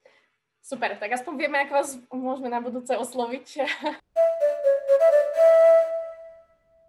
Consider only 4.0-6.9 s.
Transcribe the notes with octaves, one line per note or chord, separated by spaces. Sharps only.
E5
D5
C#5
C#5
E5
D5
E5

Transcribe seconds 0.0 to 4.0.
Super, tak aspoň vieme, ako vás môžeme na budúce osloviť